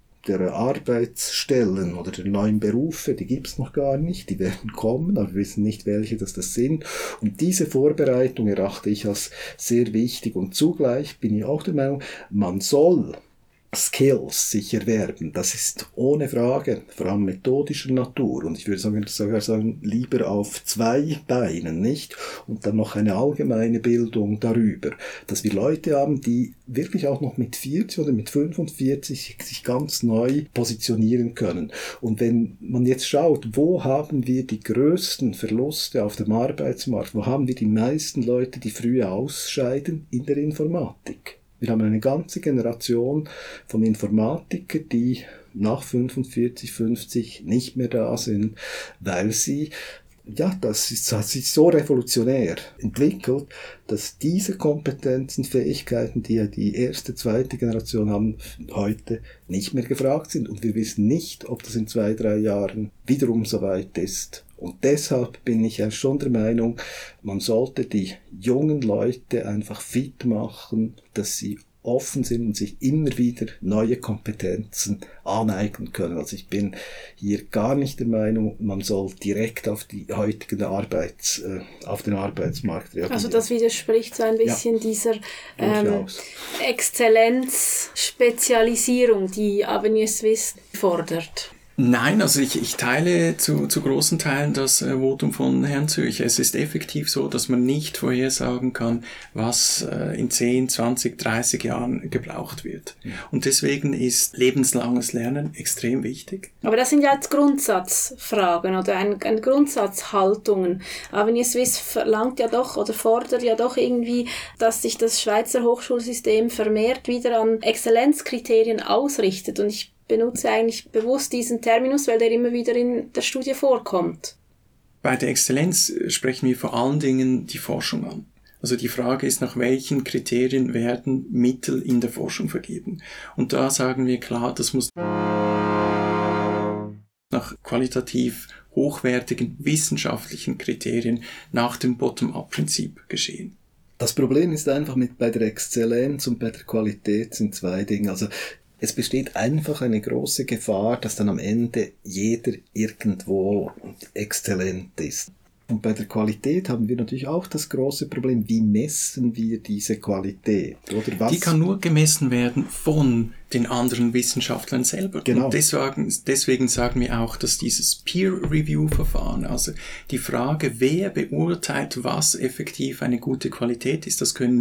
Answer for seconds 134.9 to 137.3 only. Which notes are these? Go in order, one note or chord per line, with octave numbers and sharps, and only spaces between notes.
G#2 F3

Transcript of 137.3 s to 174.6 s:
nach qualitativ hochwertigen wissenschaftlichen Kriterien nach dem Bottom-up-Prinzip geschehen. Das Problem ist einfach mit bei der Exzellenz und bei der Qualität sind zwei Dinge. Also es besteht einfach eine große Gefahr, dass dann am Ende jeder irgendwo exzellent ist. Und bei der Qualität haben wir natürlich auch das große Problem, wie messen wir diese Qualität? Oder was? Die kann nur gemessen werden von den anderen Wissenschaftlern selber. Genau. Und deswegen, deswegen sagen wir auch, dass dieses Peer-Review-Verfahren, also die Frage, wer beurteilt, was effektiv eine gute Qualität ist, das können